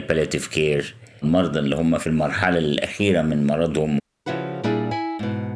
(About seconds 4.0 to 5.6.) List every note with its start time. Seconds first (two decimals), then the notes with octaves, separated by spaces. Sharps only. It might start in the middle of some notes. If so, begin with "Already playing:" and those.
4.26 C#3 F3 E4 F#4 B4
4.63 A#2 G3 D4 E4 G#4 D5
4.91 E4 G#5
5.19 G#2 B2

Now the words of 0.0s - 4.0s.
ال palliative care المرضى اللي هم في المرحلة الأخيرة من مرضهم